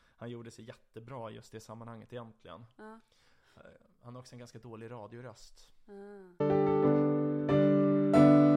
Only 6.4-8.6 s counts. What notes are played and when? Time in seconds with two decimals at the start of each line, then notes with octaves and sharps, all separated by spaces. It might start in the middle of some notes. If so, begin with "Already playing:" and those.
Already playing: D3 G3 D4 A4 D5
6.50 G4
6.67 A4
6.83 D3 B3 D4
7.49 D3 G3 D4 D5
8.13 D3 B3 D4 E5